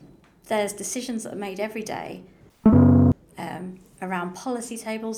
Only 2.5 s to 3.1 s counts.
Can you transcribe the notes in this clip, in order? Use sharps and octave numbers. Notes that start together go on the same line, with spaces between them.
A3
F#2 C#3 B3